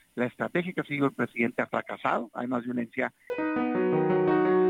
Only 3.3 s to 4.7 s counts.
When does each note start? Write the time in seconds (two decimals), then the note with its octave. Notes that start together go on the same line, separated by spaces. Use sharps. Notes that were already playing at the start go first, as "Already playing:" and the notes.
Already playing: B4
3.38 D#4
3.56 B3
3.75 F#3
3.92 D#3
4.10 F#3
4.27 D#4 F#4
4.45 F#3